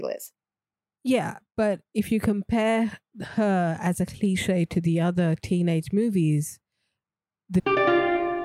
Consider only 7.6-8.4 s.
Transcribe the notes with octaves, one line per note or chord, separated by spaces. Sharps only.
G4
D5
F4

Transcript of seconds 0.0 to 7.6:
Liz. Yeah, but if you compare her as a cliche to the other teenage movies, the